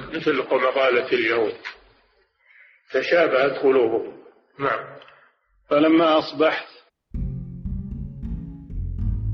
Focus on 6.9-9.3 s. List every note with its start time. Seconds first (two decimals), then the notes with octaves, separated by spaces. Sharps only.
7.14 C3 F3
7.65 G3
7.91 C#3
8.23 E3 C#4
8.70 F1
8.98 G#1 D#4